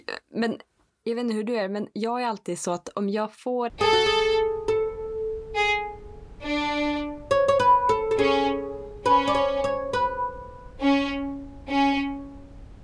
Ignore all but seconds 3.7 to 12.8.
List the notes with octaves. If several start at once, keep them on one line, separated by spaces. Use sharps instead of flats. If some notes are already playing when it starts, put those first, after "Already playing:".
G#4 A4
F#4
G#4
A4
G#4
D4
C#5
C#5
B4
A4
A4
C#4 G#4
C#4 B4
D5
C#5
C#5
B4
C#4
C#4